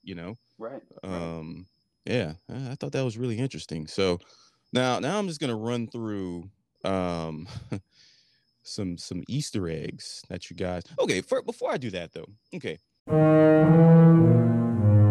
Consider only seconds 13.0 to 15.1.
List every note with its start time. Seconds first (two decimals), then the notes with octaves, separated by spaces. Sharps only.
13.11 D#3
13.67 E3
14.23 A#2
14.79 G#2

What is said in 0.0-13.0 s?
You know, right. right. um, yeah, I I thought that was really interesting. So now now I'm just gonna run through um some some Easter eggs that you guys. Okay, for, before I do that though, okay,